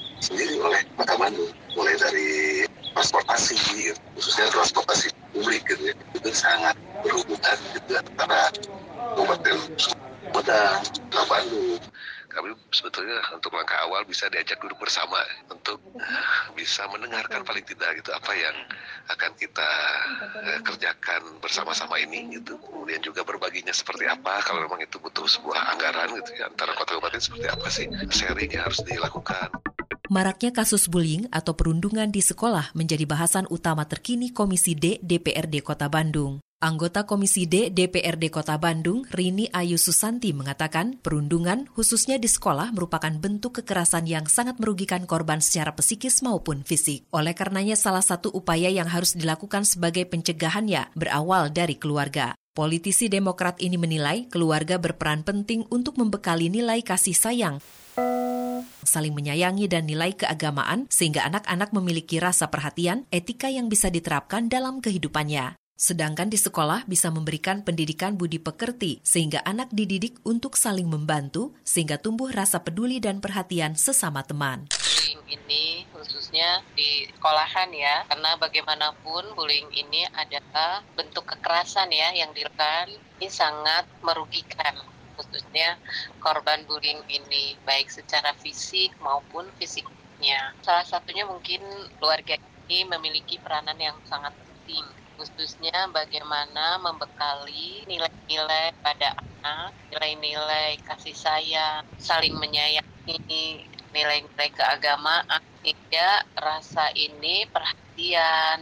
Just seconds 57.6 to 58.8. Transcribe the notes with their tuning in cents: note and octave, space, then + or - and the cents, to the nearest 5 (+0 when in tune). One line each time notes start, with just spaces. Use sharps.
B3 +0 E5 +15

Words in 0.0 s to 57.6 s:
sendiri oleh kota Bandung. Mulai dari transportasi khususnya transportasi publik gitu ya. itu sangat berhubungan gitu antara kabupaten kota Bandung kami sebetulnya untuk langkah awal bisa diajak duduk bersama untuk bisa mendengarkan paling tidak gitu apa yang akan kita uh, kerjakan bersama-sama ini gitu. Kemudian juga berbaginya seperti apa kalau memang itu butuh sebuah anggaran gitu ya antara kota kabupaten seperti apa sih sharing yang harus dilakukan. Maraknya kasus bullying atau perundungan di sekolah menjadi bahasan utama terkini Komisi D DPRD Kota Bandung. Anggota Komisi D DPRD Kota Bandung, Rini Ayu Susanti mengatakan, perundungan khususnya di sekolah merupakan bentuk kekerasan yang sangat merugikan korban secara psikis maupun fisik. Oleh karenanya salah satu upaya yang harus dilakukan sebagai pencegahannya berawal dari keluarga. Politisi Demokrat ini menilai keluarga berperan penting untuk membekali nilai kasih sayang,